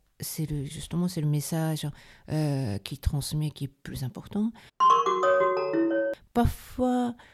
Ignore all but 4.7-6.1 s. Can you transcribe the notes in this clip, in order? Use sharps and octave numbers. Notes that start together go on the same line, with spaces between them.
C6
A#4 C#6
F#4 D6
C#5 D#6
F#4
A4 A#5
E4
C#5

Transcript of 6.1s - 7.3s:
Parfois,